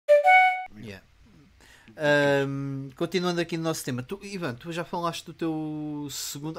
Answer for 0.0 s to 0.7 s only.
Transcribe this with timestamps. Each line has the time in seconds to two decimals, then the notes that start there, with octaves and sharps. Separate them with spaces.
0.09 D5
0.25 F#5